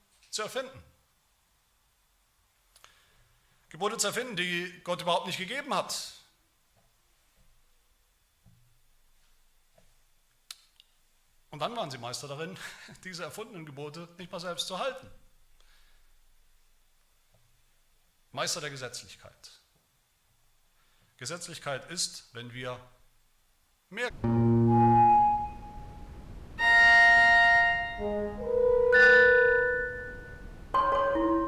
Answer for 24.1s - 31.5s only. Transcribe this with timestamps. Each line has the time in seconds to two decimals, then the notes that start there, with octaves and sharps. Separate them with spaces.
24.24 A#2
24.68 G#5
26.59 F5 A#5
27.99 G#3
28.40 A#4 B4
28.93 F#6 A6
30.74 C#5 C6
30.92 C#5 C6
31.15 E4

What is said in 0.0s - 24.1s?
zu erfinden. Gebote zu erfinden, die Gott überhaupt nicht gegeben hat. Und dann waren sie Meister darin, diese erfundenen Gebote nicht mal selbst zu halten. Meister der Gesetzlichkeit. Gesetzlichkeit ist, wenn wir mehr